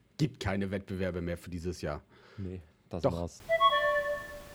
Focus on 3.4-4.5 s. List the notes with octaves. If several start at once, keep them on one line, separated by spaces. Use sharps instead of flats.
E5
C#6
D5